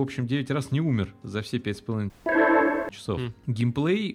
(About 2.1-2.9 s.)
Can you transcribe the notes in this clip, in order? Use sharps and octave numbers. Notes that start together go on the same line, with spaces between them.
D4 E4 A4 C5 C#5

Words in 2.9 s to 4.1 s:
часов. Mm. Геймплей